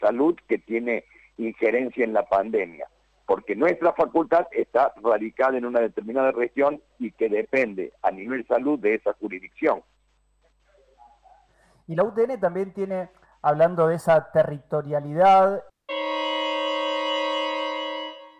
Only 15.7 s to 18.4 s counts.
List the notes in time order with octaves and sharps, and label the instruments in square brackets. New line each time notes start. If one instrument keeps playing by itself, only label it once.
[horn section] D#4 C5 C#5 B5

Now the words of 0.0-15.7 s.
salud que tiene injerencia en la pandemia porque nuestra facultad está radicada en una determinada región y que depende a nivel salud de esa jurisdicción. Y la UTN también tiene, hablando de esa territorialidad